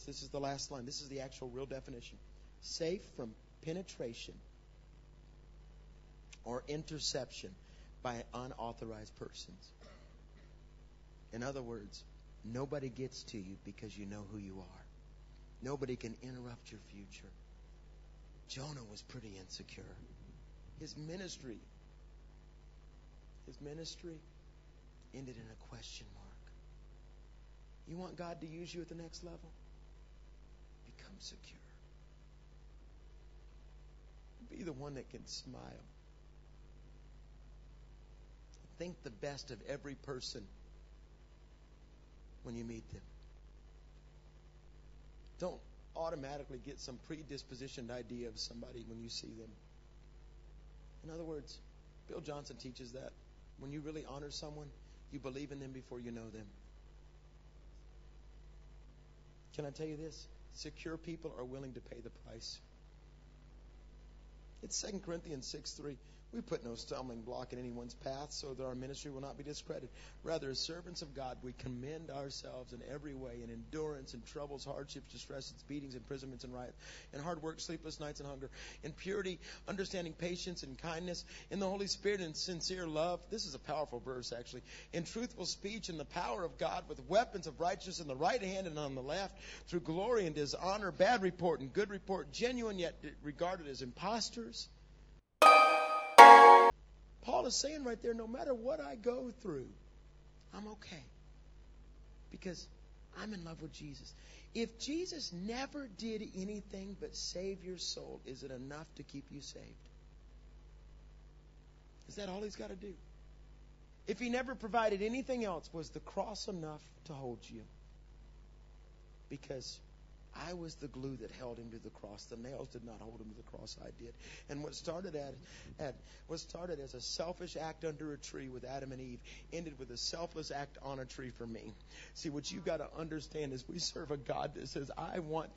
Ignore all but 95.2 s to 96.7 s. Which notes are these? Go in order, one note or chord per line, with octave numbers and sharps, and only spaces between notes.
D#5 G5
A#3 C#4 F#4 G#5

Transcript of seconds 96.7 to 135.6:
Paul is saying right there no matter what I go through, I'm okay. Because I'm in love with Jesus. If Jesus never did anything but save your soul, is it enough to keep you saved? Is that all he's got to do? If he never provided anything else, was the cross enough to hold you? Because I was the glue that held him to the cross. The nails did not hold him to the cross. I did. And what started at, at what started as a selfish act under a tree with Adam and Eve ended with a selfless act on a tree for me. See, what you've got to understand is we serve a God that says, "I want